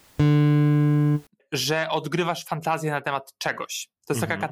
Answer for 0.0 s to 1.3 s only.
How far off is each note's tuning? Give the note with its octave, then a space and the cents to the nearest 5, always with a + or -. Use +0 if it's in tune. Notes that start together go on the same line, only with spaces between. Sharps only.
D3 +15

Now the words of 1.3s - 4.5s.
że odgrywasz fantazję na temat czegoś. To jest taka Mhm.